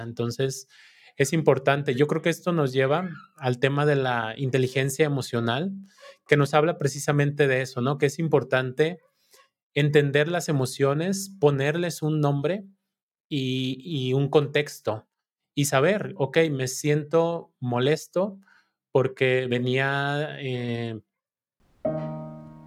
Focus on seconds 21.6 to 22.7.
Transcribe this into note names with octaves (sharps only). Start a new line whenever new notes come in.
D#3 A#3 D#4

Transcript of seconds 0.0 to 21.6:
Entonces, es importante. Yo creo que esto nos lleva al tema de la inteligencia emocional, que nos habla precisamente de eso, ¿no? Que es importante entender las emociones, ponerles un nombre y, un contexto y saber, ok, me siento molesto porque venía, eh,